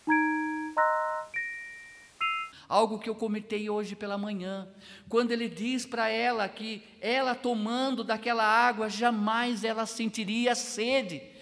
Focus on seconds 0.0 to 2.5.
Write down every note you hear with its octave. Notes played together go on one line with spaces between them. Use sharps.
D#4 A#5 G#6 D7
D#5 A#5 C6 E6 F#6 A#6
A#6 D7
E6 C7 D#7 F7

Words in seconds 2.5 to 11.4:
Algo que eu comentei hoje pela manhã, quando ele diz para ela que ela tomando daquela água jamais ela sentiria sede.